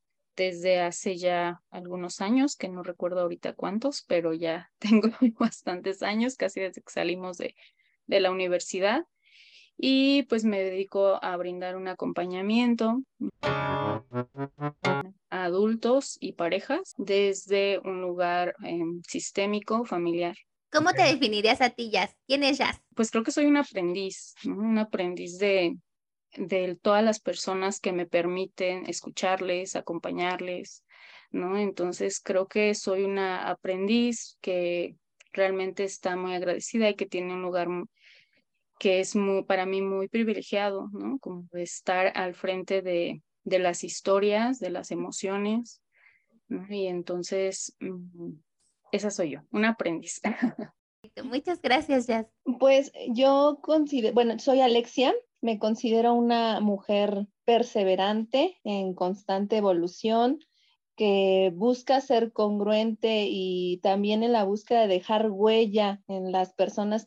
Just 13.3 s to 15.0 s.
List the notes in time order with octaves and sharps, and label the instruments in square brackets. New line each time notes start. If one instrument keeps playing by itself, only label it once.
[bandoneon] F2 [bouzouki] C#3 G#3 D4
[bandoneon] F2
F#2
G#2
A2
B2
C#3
D3
[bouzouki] C#3 [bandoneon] F#3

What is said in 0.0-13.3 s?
desde hace ya algunos años, que no recuerdo ahorita cuántos, pero ya tengo bastantes años, casi desde que salimos de, de la universidad y pues me dedico a brindar un acompañamiento